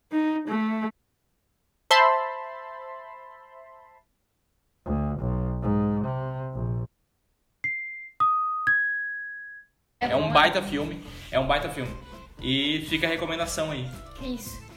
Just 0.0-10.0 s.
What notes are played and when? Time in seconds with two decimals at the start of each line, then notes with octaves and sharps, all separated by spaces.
0.12 D#4
0.48 A3
1.91 C5 E5 A5 B5 C6
4.86 D2
5.20 B1
5.62 G#2
6.05 C3
6.54 A#1
7.64 C7
8.20 D#6
8.67 G#6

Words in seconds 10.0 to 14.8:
É É, um bom, baita é. filme. É um baita filme. E fica a recomendação aí. Isso.